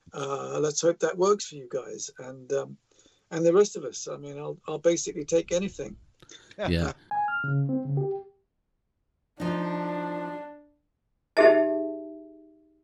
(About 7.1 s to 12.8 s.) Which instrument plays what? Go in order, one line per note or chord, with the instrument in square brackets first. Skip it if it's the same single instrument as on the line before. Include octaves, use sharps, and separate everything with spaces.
[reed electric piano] G#5
F6
C#3
C4
C#3
G4
[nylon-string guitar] F3 D#4 [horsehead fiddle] D4
[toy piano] D#4 G4 G#4 E5 A5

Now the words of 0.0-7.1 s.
Uh, let's hope that works for you guys and um, and the rest of us. I mean, I'll I'll basically take anything Yeah.